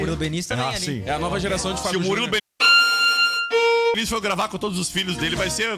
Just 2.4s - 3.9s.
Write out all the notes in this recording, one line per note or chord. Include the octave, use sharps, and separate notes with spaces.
F6
A#4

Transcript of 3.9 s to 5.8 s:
Benício for gravar com todos os filhos dele, vai ser.